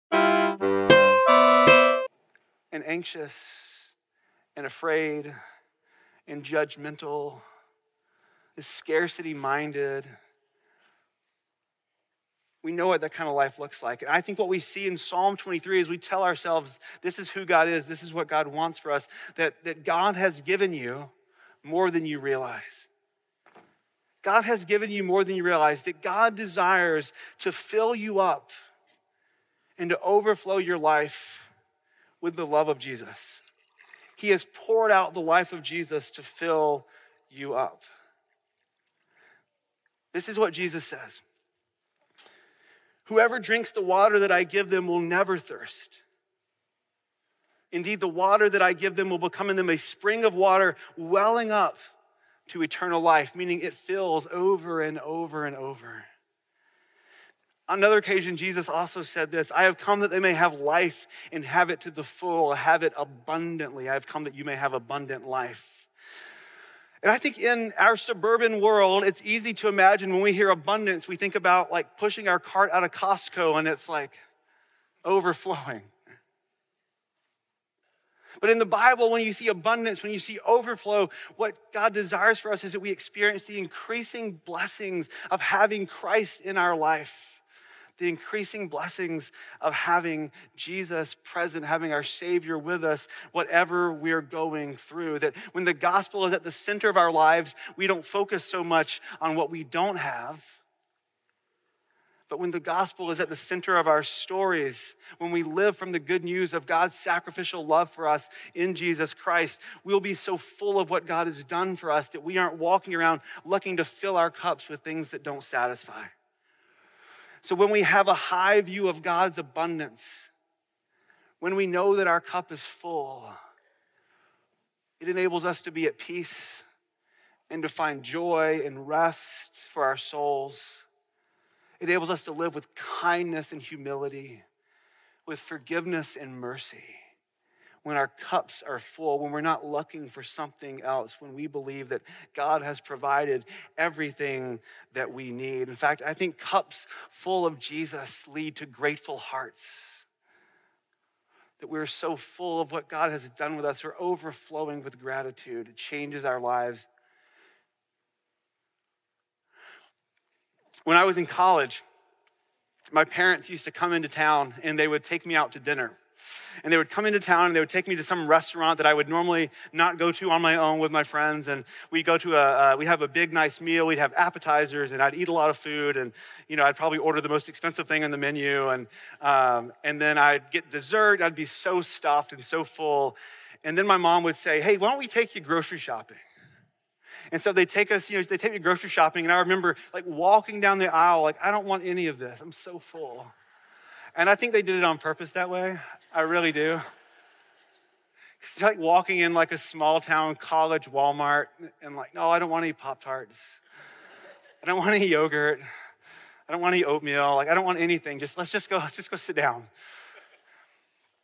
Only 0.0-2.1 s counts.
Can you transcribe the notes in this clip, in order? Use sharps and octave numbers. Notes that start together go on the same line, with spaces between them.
G3 E4 F4
G2 G3
C5
B3 D5 E5
C5